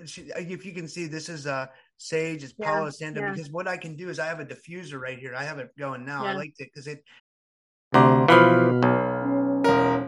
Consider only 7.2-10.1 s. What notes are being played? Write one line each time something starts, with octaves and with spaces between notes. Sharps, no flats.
D2 C3 A#5 C6 D6
B2 E3 F3 F5 B5 F6
B1
C#4
E1 A#4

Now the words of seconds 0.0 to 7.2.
She, if you can see, this is uh sage. It's Palo yeah. Santo yeah. because what I can do is I have a diffuser right here. I have it going now. I liked it because it,